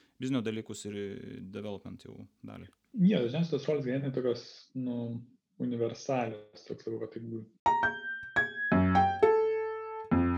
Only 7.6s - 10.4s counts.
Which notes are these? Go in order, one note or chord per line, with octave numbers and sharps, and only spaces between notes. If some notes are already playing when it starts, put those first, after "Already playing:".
A#5
G6
G#6
F#2
G5
A4
F2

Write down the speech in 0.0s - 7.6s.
biznio dalykus ir development jau dalį? Ne, dažniausiai tos rolės ganėtinai tokios, nu, universalios, toks labiau, kad tai būtų,